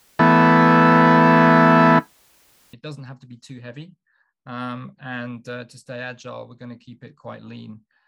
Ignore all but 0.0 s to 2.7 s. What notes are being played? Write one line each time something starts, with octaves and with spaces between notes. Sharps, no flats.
E3 A3 B3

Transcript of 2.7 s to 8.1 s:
It doesn't have to be too heavy. Um, and uh, to stay agile, we're going to keep it quite lean.